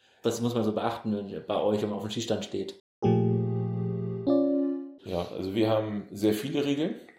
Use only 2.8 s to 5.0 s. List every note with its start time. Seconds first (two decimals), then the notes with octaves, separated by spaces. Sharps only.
3.02 A#2 F3 A3 G4 G#4
4.27 C#4 F4 D5